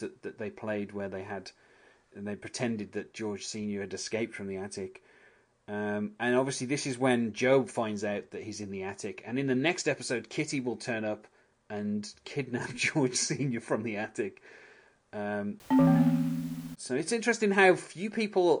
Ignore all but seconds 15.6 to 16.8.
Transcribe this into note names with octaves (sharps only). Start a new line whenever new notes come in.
C4
E3
A#3
B3